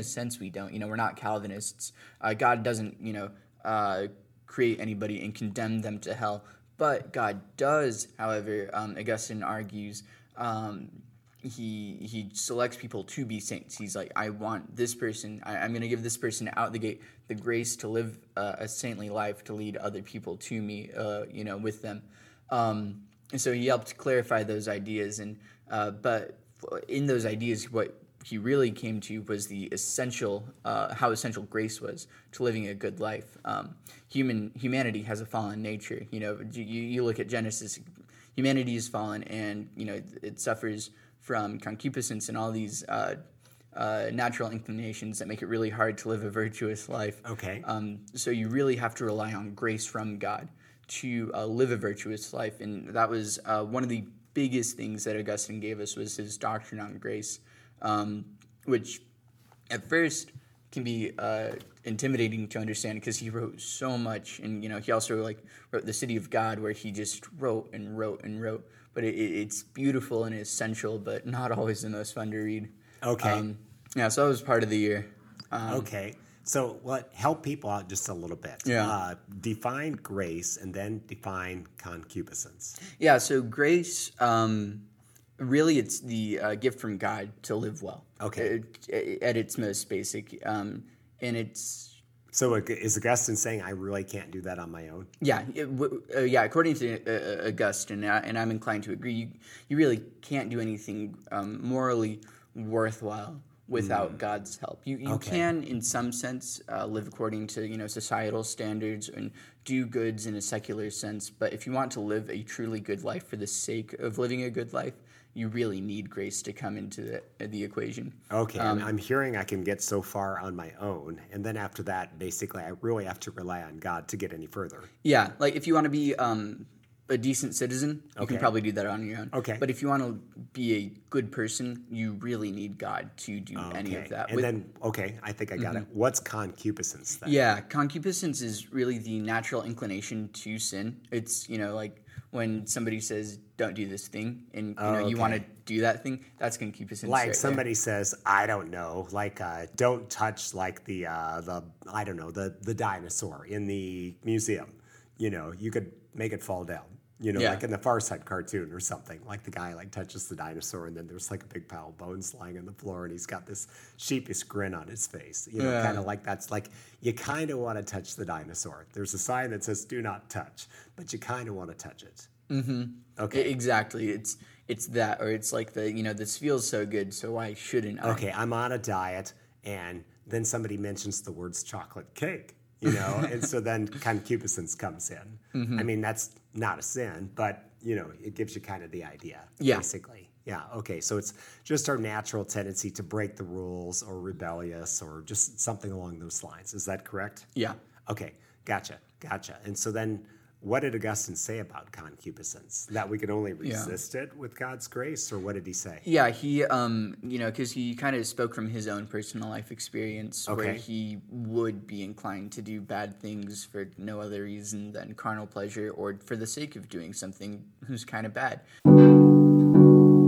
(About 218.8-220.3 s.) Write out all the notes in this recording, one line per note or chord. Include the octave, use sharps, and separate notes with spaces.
D3 G3 B3 F#4
D3 G3 B3 F#4